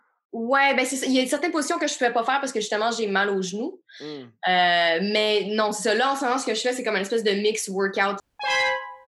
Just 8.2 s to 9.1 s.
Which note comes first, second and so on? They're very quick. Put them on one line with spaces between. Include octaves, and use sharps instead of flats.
G#5 C5 B5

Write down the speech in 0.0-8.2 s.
ouais, ben. Il y a certaines positions que je ne pouvais pas faire parce que justement, j'ai mal aux genoux. Mhm. Euh, mais non. Là, en ce moment, ce que je fais, c'est comme une espèce de mix workout